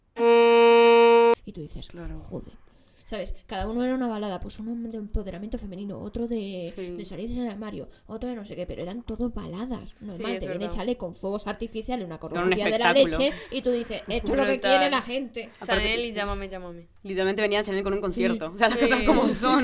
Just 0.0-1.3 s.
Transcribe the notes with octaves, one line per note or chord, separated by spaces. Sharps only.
A#3